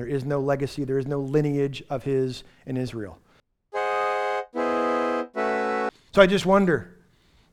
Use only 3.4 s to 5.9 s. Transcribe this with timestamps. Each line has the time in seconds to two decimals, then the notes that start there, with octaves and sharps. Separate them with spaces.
3.74 G#4 C5 D#5 F#5
4.55 B3 E4 G#4 C5 D#5
5.36 A3 C#4 F#4 B4 E5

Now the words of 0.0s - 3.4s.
There is no legacy, there is no lineage of his in Israel.